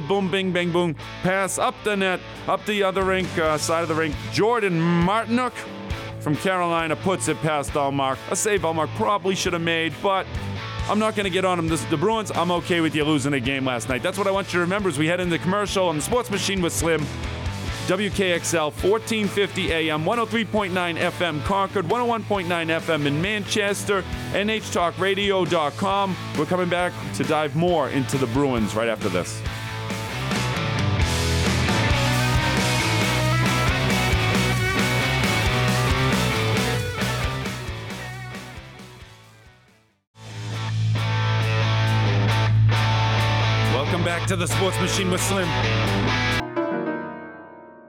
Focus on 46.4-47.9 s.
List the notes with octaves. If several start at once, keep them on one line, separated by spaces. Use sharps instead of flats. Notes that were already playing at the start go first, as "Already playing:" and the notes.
Already playing: B2 D#4 F4
D4 E4
F#3 A#3
D#4